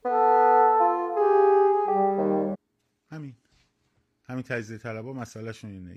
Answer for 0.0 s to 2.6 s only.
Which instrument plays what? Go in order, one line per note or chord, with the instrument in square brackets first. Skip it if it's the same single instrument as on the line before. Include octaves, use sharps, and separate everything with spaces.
[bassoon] B3 [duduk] A4
[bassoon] F4
[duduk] G4 [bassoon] G#4
[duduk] G3 [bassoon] G4
[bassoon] D#2